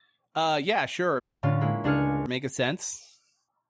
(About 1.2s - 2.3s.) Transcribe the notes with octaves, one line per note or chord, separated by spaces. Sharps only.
A2 D3 C#4 F4
G#3 A#3 E4
C#2 D4 G#4 G#5 F6 C#7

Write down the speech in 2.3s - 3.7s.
Make a sense.